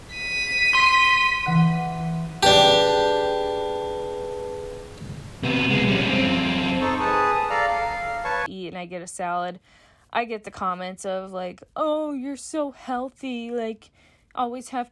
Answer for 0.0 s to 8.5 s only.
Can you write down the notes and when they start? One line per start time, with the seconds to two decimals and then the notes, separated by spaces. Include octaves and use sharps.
0.15 B6 D#7
0.75 C6
1.46 E3 F#5 F#6
2.43 D4 G4 G#4 B4 G5 A5
5.43 C3 B3
5.70 B1 G#3
5.87 G3 C#4
6.09 F#2 C4
6.81 D#4 A4 C5 C#6
7.00 G#4 B4 A5 D#6
7.50 A4 D5 F5 A#5 F6
7.68 F5
8.25 B4 C#5 A5 C#6